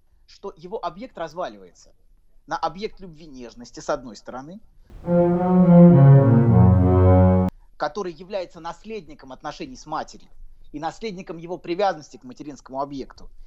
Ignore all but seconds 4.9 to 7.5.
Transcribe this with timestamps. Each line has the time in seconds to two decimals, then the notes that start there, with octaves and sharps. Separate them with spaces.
5.04 F3
5.33 F#3
5.62 F3
5.91 C#3
6.20 A#2
6.49 F#2
6.78 F#2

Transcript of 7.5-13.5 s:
который является наследником отношений с матерью и наследником его привязанности к материнскому объекту,